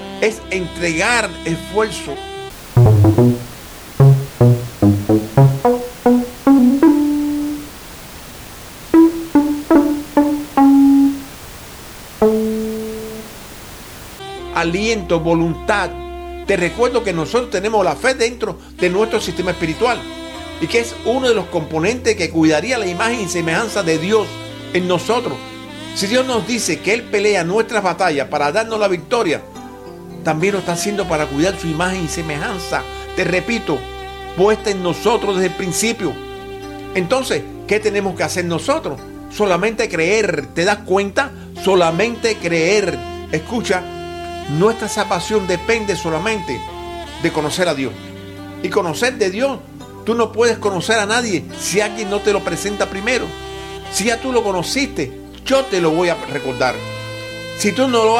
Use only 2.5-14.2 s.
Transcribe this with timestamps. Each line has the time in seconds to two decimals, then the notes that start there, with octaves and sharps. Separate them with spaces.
2.77 B2
2.86 A2
2.95 G#2
3.04 A2
3.18 B2
4.00 C#3
4.41 B2
4.82 G#2
5.09 A2
5.37 C#3
5.65 B3
6.06 B3
6.47 C#4
6.58 B3
6.70 C#4
6.83 E4
6.87 D4
8.94 E4
9.35 D4
9.71 E4
9.75 D4
10.17 D4
10.57 C#4
12.22 A3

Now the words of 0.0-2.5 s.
es entregar esfuerzo,